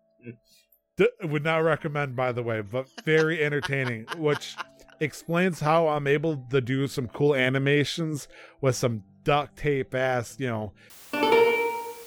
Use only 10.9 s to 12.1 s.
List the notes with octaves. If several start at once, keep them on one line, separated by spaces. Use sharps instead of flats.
D4
A4
A#4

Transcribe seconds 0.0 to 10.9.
D- would not recommend, by the way, but very entertaining, which explains how I'm able to do some cool animations with some duct tape ass, you know,